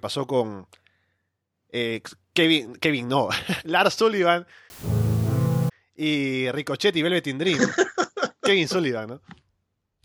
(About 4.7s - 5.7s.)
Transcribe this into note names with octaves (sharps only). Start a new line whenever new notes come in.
F#1 E2 A2
A2 C3 E3